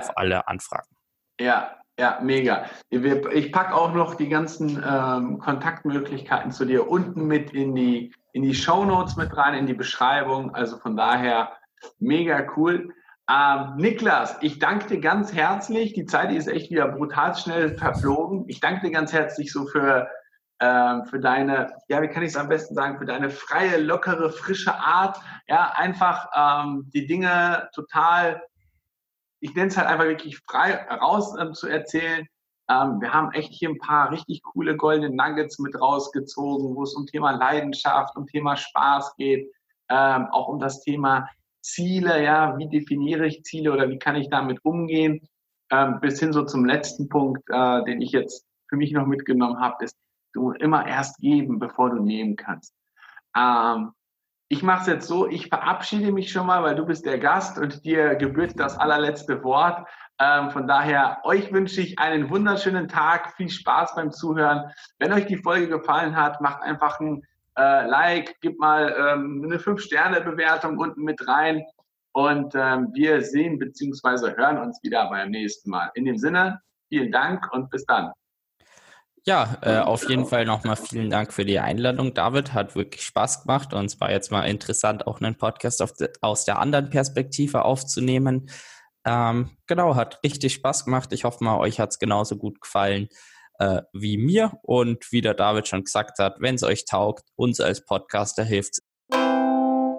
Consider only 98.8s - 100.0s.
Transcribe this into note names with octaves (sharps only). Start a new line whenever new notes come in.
E3 C4 C5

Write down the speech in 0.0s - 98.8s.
auf alle Anfragen. Ja, ja, mega. Ich packe auch noch die ganzen ähm, Kontaktmöglichkeiten zu dir unten mit in die, in die Show Notes mit rein, in die Beschreibung. Also von daher mega cool. Ähm, Niklas, ich danke dir ganz herzlich. Die Zeit ist echt wieder brutal schnell verflogen. Ich danke dir ganz herzlich so für, ähm, für deine, ja, wie kann ich es am besten sagen, für deine freie, lockere, frische Art. Ja, einfach ähm, die Dinge total, ich nenne es halt einfach wirklich frei raus ähm, zu erzählen. Ähm, wir haben echt hier ein paar richtig coole goldene Nuggets mit rausgezogen, wo es um Thema Leidenschaft, um Thema Spaß geht, ähm, auch um das Thema Ziele, ja, wie definiere ich Ziele oder wie kann ich damit umgehen, ähm, bis hin so zum letzten Punkt, äh, den ich jetzt für mich noch mitgenommen habe, ist, Du immer erst geben, bevor du nehmen kannst. Ähm, ich mache es jetzt so, ich verabschiede mich schon mal, weil du bist der Gast und dir gebührt das allerletzte Wort. Ähm, von daher, euch wünsche ich einen wunderschönen Tag, viel Spaß beim Zuhören. Wenn euch die Folge gefallen hat, macht einfach ein äh, Like, gib mal ähm, eine 5-Sterne-Bewertung unten mit rein und ähm, wir sehen bzw. hören uns wieder beim nächsten Mal. In dem Sinne, vielen Dank und bis dann. Ja, äh, auf jeden Fall nochmal vielen Dank für die Einladung, David. Hat wirklich Spaß gemacht und es war jetzt mal interessant, auch einen Podcast de, aus der anderen Perspektive aufzunehmen. Ähm, genau, hat richtig Spaß gemacht. Ich hoffe mal, euch hat's genauso gut gefallen äh, wie mir. Und wie der David schon gesagt hat, wenn es euch taugt, uns als Podcaster hilft's